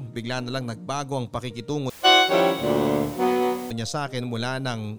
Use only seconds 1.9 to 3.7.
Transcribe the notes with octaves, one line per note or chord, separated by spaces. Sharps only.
E4 F#4 C5 D5 F#5
D#3 F3 G3 C#4 E4 C#5
D2 A#2
F#3 B3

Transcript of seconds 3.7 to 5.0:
niya sa akin mula nang